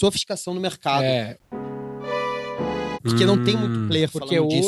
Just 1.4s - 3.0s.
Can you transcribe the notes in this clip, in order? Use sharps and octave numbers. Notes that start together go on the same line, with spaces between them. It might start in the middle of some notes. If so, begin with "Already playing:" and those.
C#3 G#3 B3
B4 D5
D2 D3 F3 G#3 B3 G#4 B4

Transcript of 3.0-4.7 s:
Porque não tem Hum, muito player porque falando disso.